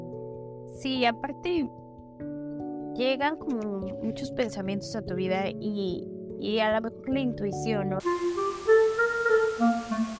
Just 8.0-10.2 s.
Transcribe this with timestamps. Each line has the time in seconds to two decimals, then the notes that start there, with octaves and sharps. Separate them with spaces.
8.05 F4
8.37 G4
8.68 A4
8.98 A#4
9.25 A#4
9.29 A4
9.60 A#3
9.91 A3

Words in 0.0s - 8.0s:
Sí, aparte llegan como muchos pensamientos a tu vida y, y a lo mejor la intuición, ¿no?